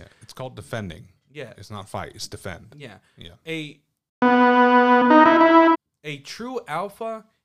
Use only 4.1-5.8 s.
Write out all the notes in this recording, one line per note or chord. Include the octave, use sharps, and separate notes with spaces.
B3
D#4
E4
E4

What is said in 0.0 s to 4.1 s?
yeah it's called defending Yeah. it's not fight it's defend Yeah. Yeah. A